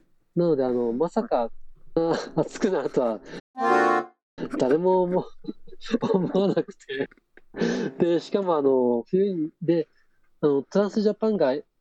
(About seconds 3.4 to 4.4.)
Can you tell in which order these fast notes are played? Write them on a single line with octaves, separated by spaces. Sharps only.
C4 A#3 F4 D3 F#4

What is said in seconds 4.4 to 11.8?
誰も思わなくて。で、しかもあの、冬で、あの、トランスジャパンが